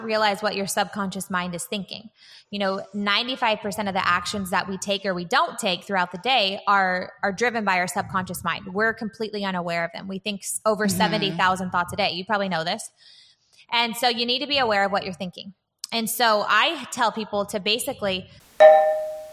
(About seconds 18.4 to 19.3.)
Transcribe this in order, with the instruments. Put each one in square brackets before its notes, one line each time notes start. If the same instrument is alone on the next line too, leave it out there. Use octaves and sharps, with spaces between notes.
[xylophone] D#5 G5